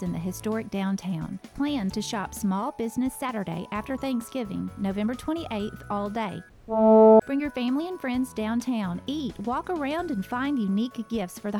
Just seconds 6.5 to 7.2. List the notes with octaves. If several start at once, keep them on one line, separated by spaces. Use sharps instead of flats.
A3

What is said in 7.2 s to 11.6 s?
Bring your family and friends downtown, eat, walk around, and find unique gifts for the